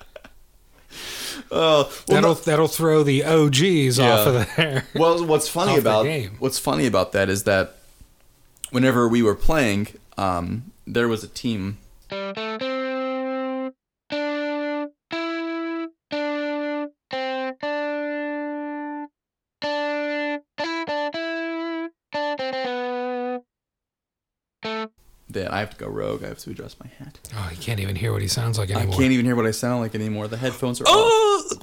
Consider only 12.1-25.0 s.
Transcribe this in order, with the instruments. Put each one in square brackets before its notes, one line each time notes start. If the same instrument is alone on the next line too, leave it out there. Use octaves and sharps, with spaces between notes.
[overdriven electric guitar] G3
A3
C4
D4
E4
D4
C4
D4
D4
D4
E4
D4
E4
D4
C4
C4
B3
A3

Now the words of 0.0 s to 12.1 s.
Uh, well, that'll that'll throw the OGs off of there. well, what's funny about game. what's funny about that is that whenever we were playing, um, there was a team